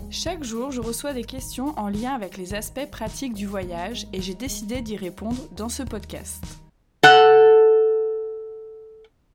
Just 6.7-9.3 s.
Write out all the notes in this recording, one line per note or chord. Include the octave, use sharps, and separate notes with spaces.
A4 F#5